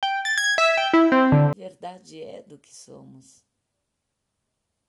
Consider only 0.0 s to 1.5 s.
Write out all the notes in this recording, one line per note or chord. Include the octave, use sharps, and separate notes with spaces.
G5
A6
G#6
E5
G5
E4
C4
D3